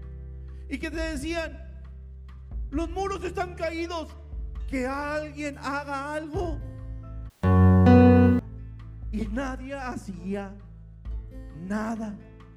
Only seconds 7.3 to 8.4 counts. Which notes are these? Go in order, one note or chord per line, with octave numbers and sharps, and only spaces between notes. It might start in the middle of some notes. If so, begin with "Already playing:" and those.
F#2
B3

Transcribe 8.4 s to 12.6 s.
Y nadie hacía nada.